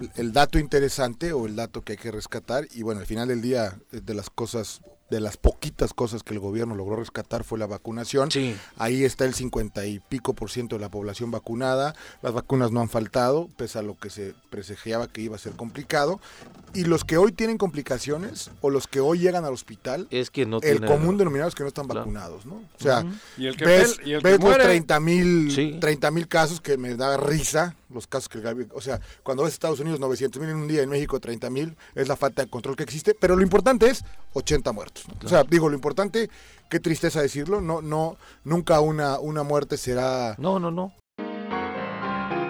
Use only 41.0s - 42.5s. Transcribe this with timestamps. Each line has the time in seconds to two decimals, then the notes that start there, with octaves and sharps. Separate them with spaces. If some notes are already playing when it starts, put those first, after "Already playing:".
41.18 G#3 A#3 D#4
41.51 F2 A#4 F#5 C#6 G#6 C7
41.74 A1 G3 C5
42.01 C#2 G3 G4 C6 F6
42.30 C#3 E3 F4 G#4 G5 D#7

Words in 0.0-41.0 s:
el dato interesante o el dato que hay que rescatar, y bueno, al final del día, eh, de las cosas, de las poquitas cosas que el gobierno logró rescatar fue la vacunación. Sí. Ahí está el 50 y pico por ciento de la población vacunada. Las vacunas no han faltado, pese a lo que se presagiaba que iba a ser complicado. Y los que hoy tienen complicaciones o los que hoy llegan al hospital, Es que no el tiene... común denominador es que no están Claro. vacunados, ¿no? O sea, Ujú. Y el que, ves, pel- y el que ves los muere, 30 mil Sí. 30 mil casos que me da risa, los casos que el Gabi- o sea, cuando ves Estados Unidos 900 mil en un día, en México 30 mil, es la falta de control que existe, pero lo importante es 80 muertos. ¿no? O sea, digo, lo importante, qué tristeza decirlo, no, no, nunca una, una muerte será No, no, no.